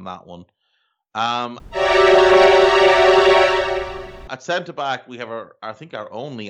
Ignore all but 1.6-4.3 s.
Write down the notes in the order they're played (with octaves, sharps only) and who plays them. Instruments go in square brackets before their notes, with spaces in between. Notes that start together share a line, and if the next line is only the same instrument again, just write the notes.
[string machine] F#4 G4 C#5 D5 E5 A#5